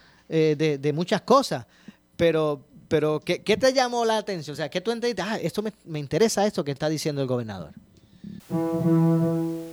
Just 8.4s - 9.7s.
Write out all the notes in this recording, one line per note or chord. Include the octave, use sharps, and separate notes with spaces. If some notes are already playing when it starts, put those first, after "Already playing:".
E3
E3